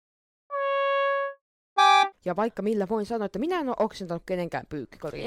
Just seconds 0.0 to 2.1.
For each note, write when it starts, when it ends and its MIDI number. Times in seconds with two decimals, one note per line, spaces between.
0.53 1.30 73
1.78 2.06 67
1.78 2.02 79
1.78 2.02 80
1.78 2.02 86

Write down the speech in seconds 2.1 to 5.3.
Ja vaikka millä voin sanoa, että minä en ole oksentanut kenenkään pyykkikoriin.